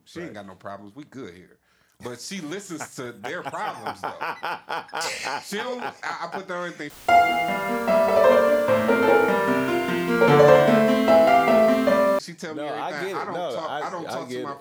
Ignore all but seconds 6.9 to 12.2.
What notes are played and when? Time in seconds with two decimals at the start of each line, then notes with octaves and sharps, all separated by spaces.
7.08 E3 F5
7.29 E3
7.48 G3
7.68 A#3
7.88 G3 E5
8.08 A4 E5
8.16 D5
8.24 C5
8.28 A#3 D5
8.47 D4
8.68 A2 C5
8.88 C4 A#4
9.03 A4
9.07 E3 A#4
9.28 G3
9.47 C3
9.68 F4
9.88 F3
10.08 A#3
10.21 A#4
10.27 D3 A4
10.39 D5
10.48 E4 C5
10.67 A3
10.88 C4
11.07 E3 E5
11.27 G4 F5
11.48 A3 E5
11.68 C4
11.87 G3 D5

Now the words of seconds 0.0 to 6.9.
She ain't got no problems. We good here." But she listens to their problems though. She don't. I, I put that on everything.